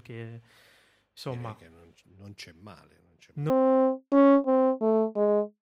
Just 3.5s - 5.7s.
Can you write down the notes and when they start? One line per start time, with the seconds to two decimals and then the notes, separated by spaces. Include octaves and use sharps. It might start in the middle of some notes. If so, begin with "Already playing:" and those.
Already playing: C4
4.12 C#4
4.46 C4
4.81 A3
5.16 G#3